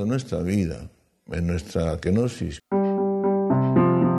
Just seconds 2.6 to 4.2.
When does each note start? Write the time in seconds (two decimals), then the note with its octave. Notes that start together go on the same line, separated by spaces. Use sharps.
2.72 G3
2.98 G3
3.23 G3
3.50 C3
3.76 F3
4.02 F3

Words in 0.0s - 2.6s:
de nuestra vida, en nuestra kenosis,